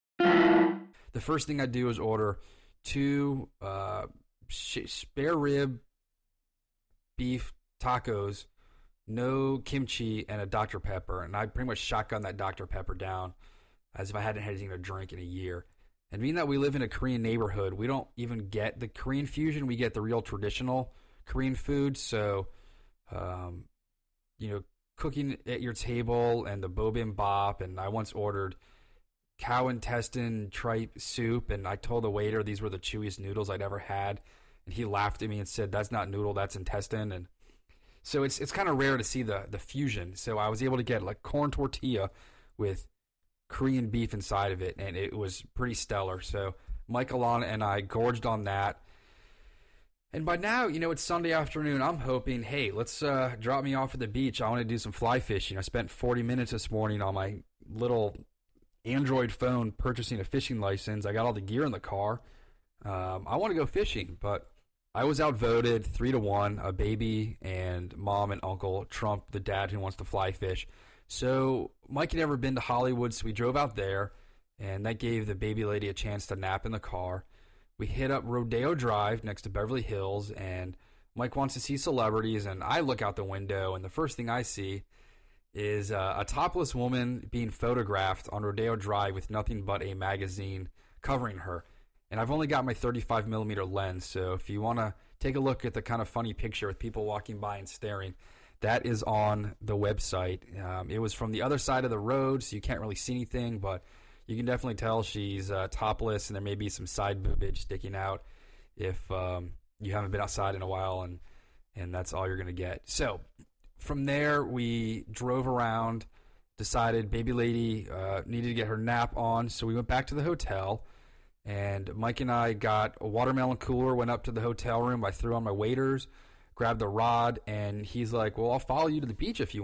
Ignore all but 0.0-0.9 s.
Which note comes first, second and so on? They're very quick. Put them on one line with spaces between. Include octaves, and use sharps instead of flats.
F4 G3 E4